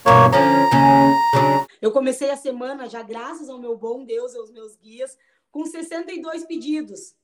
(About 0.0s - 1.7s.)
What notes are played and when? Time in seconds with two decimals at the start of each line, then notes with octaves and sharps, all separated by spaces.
0.06 E2 G2 B2 A#3 C#5
0.32 D3 F3 C#4 A#5
0.71 D#2 C#3 C#4
1.33 C#3 F#3 D4